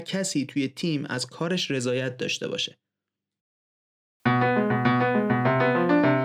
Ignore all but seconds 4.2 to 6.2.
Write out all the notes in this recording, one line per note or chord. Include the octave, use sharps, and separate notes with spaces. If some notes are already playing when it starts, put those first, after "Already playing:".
B2
B3
G#3
B2
B2
B3
G#3
B2
C3
B3
F3
D4
C3